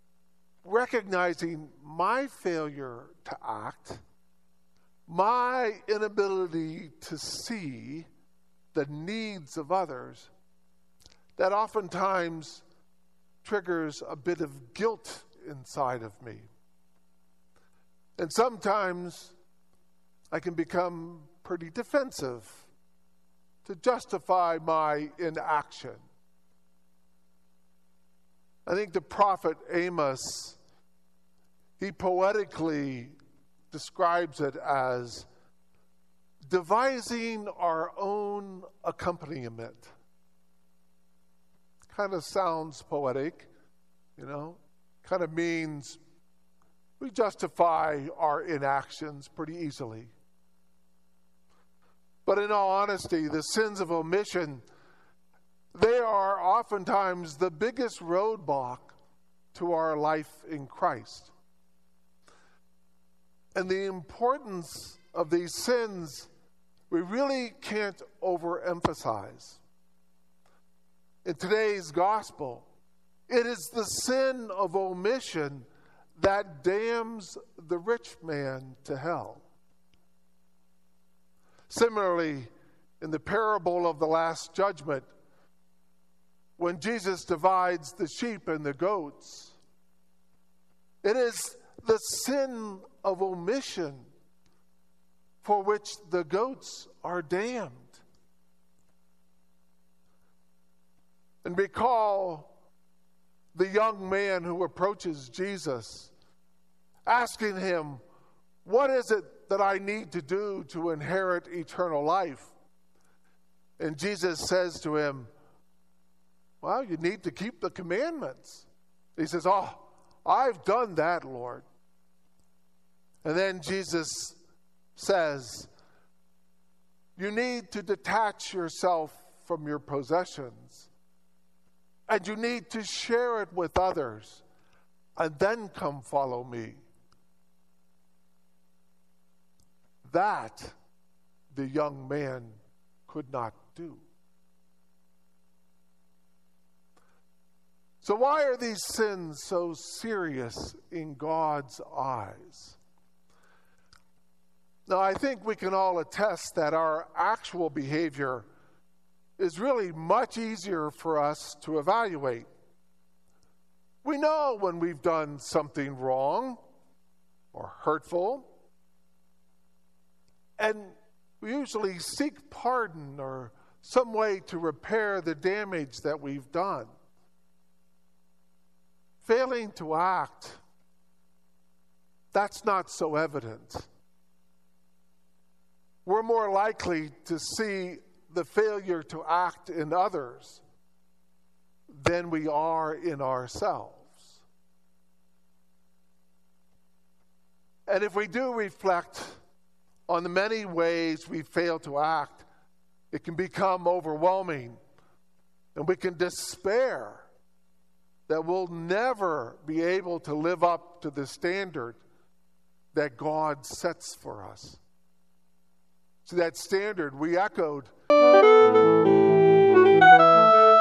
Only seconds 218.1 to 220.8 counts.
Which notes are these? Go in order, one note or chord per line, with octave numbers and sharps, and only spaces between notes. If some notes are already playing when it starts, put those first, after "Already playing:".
Already playing: D4 D5
B3
G4
B3 A4
A2
A4
E3
A2 G4
E3
A2
A2 F#4
G4
E3
F#5
E3
E5
A3
A3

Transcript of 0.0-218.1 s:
recognizing my failure to act, my inability to see the needs of others, that oftentimes triggers a bit of guilt inside of me. And sometimes I can become pretty defensive to justify my inaction. I think the prophet Amos, he poetically describes it as devising our own accompaniment. Kind of sounds poetic, you know, kind of means we justify our inactions pretty easily. But in all honesty, the sins of omission, they are oftentimes the biggest roadblock to our life in Christ. And the importance of these sins, we really can't overemphasize. In today's gospel, it is the sin of omission that damns the rich man to hell. Similarly, in the parable of the Last Judgment, when Jesus divides the sheep and the goats, it is the sin of omission for which the goats are damned. And recall the young man who approaches Jesus, asking him, What is it that I need to do to inherit eternal life? And Jesus says to him, Well, you need to keep the commandments. He says, Oh, I've done that, Lord. And then Jesus says, You need to detach yourself from your possessions, and you need to share it with others, and then come follow me. That the young man could not do. So, why are these sins so serious in God's eyes? Now, I think we can all attest that our actual behavior is really much easier for us to evaluate. We know when we've done something wrong or hurtful and we usually seek pardon or some way to repair the damage that we've done. Failing to act, that's not so evident. We're more likely to see the failure to act in others than we are in ourselves. And if we do reflect on the many ways we fail to act, it can become overwhelming and we can despair that we'll never be able to live up to the standard that God sets for us. To that standard we echoed